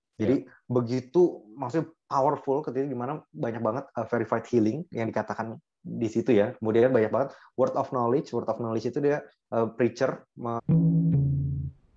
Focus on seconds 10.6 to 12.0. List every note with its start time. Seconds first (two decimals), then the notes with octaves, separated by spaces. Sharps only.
10.69 D#3 E3 C#4
11.12 E1 C#3